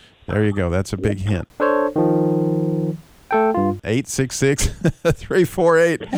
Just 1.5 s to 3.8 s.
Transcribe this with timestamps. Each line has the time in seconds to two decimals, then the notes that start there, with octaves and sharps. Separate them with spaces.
1.60 D4 A4 C5 C#5
1.96 D#3 F3
3.31 A3 A4 G5
3.54 G2 F4